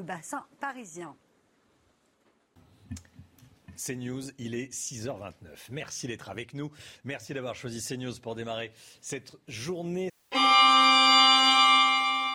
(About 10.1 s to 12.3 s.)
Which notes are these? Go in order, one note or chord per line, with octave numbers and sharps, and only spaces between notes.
C4 D6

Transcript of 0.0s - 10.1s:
bassin parisien. CNews, il est 6h29. Merci d'être avec nous. Merci d'avoir choisi CNews pour démarrer cette journée.